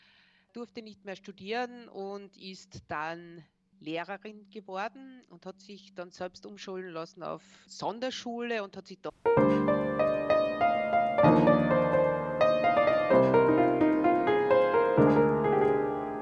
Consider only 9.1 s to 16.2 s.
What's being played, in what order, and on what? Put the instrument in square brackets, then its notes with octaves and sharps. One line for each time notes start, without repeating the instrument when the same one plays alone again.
[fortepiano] A#4
D2 D3 G3 C5
D5
D#5
D#5
F5
F5
D5
D#2 D3 F3 A#3 D#4 D#5
D5
C5
C5
D#5
F5
D5
D#5
C2 C3 G3 C5
A#4
D#4
F4
D#4
F4
G#4
C5
A#4
D2 D3 G#3 D4 A#4
G#4
A#4
G#4
G4
G#4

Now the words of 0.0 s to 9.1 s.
durfte nicht mehr studieren und ist dann Lehrerin geworden und hat sich dann selbst umschulen lassen auf Sonderschule und hat sich da